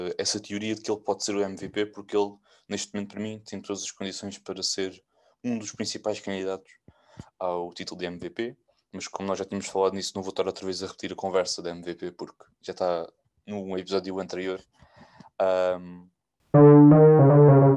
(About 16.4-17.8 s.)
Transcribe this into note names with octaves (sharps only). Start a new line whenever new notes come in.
D3
D#3
C#3
D3
C#3
C#3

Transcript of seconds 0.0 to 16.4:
essa teoria de que ele pode ser o MVP, porque ele, neste momento, para mim, tem todas as condições para ser um dos principais candidatos ao título de MVP. Mas como nós já tínhamos falado nisso, não vou estar outra vez a repetir a conversa da MVP, porque já está no episódio anterior. Um,